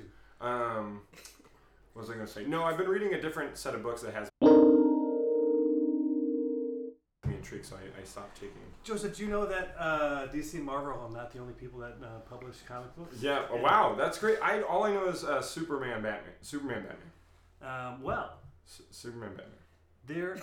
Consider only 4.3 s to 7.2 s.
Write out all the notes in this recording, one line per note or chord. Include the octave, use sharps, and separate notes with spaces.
C4 D4 D#4 A4 A#4